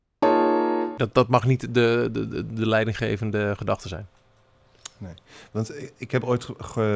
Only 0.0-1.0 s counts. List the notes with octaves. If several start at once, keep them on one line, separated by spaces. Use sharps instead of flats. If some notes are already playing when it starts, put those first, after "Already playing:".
A#3 D#4 F4 G#4 C#5 A5